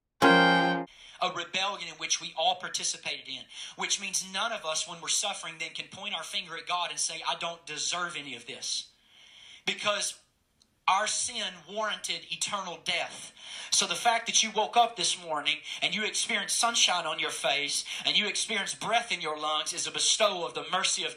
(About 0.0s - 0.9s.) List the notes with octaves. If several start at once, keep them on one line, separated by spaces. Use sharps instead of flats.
F3 G#3 C#4 F4 A#4 C5 G5